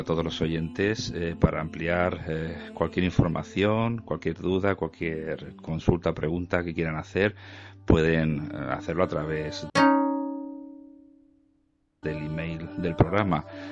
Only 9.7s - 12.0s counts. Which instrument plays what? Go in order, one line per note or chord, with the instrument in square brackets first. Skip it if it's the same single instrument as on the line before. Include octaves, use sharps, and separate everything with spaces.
[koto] C#4 D#4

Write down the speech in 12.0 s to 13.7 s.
del email del programa.